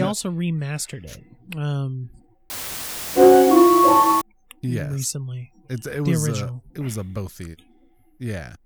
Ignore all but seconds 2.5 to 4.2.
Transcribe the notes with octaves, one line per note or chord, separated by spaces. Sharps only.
C#4 F#4 C5 F#5
E4 F4 C#6
C#5 A5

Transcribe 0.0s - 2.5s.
also remastered it. Um,